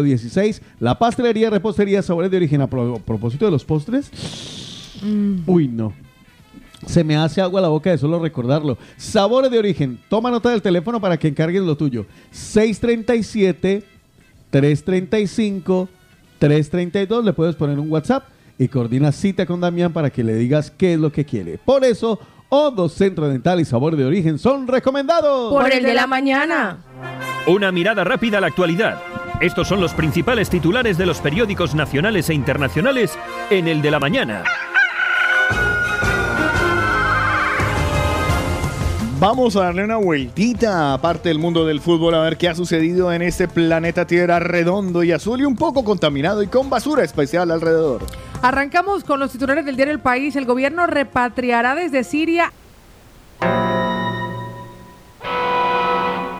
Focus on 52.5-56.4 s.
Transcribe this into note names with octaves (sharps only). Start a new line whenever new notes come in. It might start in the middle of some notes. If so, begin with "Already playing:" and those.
A#1 C3 F3 F#3 B5 A#6
F2 F#3 B4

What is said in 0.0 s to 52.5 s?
16. La pastelería, repostería, sabores de origen. A pro- propósito de los postres, uy, no. Se me hace agua la boca de solo recordarlo. Sabores de origen. Toma nota del teléfono para que encargues lo tuyo. 637 335 332. Le puedes poner un WhatsApp y coordina cita con Damián para que le digas qué es lo que quiere. Por eso, Odo Centro Dental y Sabor de Origen son recomendados. Por el de la mañana. Una mirada rápida a la actualidad. Estos son los principales titulares de los periódicos nacionales e internacionales en el de la mañana. Vamos a darle una vueltita aparte del mundo del fútbol a ver qué ha sucedido en este planeta Tierra redondo y azul y un poco contaminado y con basura especial alrededor. Arrancamos con los titulares del diario El País. El gobierno repatriará desde Siria